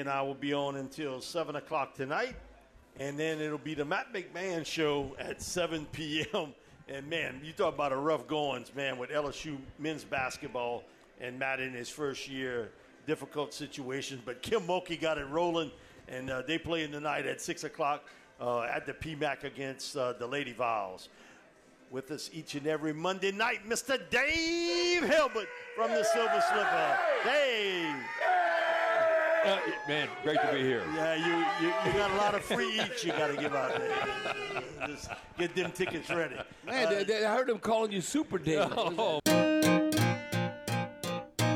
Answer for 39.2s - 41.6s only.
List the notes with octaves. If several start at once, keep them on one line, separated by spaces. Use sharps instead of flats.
A#2 F3 D#4
A#2 F3
D#4
A#2 F3 D4
A#2 F3
A#2 F3
A#2 F3
A#2 F3 D#4